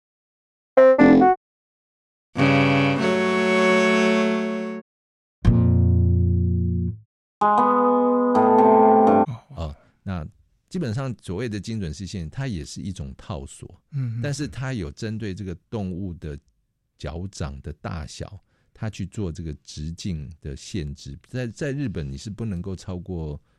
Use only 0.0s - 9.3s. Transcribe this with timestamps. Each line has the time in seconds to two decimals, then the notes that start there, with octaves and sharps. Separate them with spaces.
0.77 C4
0.99 F1 D4
1.21 F#4
2.36 G2 C#3
3.00 F#3 A3 C#5
5.45 F2 A#2
7.41 G#3
7.58 B3
8.35 A2
8.58 C3
9.07 G2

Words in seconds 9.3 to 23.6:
哦，那。基本上，所谓的精准视线，它也是一种套索，嗯，但是它有针对这个动物的脚掌的大小，他去做这个直径的限制。在在日本，你是不能够超过